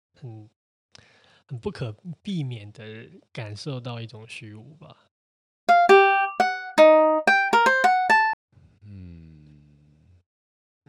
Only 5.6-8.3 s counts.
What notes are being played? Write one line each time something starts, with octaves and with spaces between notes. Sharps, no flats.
F5
G4
F#5
D#4
G5
A#4
C5
F#5
A5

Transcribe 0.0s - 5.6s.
很很不可避免的感受到一种虚无吧。